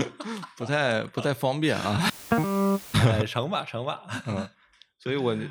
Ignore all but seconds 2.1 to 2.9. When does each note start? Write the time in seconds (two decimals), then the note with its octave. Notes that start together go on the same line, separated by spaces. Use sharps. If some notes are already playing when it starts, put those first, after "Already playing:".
2.32 A#3
2.38 D#3
2.44 G3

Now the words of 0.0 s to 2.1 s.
不太不太方便啊。